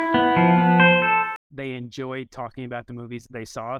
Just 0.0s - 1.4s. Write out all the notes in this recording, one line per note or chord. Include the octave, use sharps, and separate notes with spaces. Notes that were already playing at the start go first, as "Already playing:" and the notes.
Already playing: E4
B3
F3
B3
C5
A4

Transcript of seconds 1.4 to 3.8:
they enjoyed talking about the movies they saw.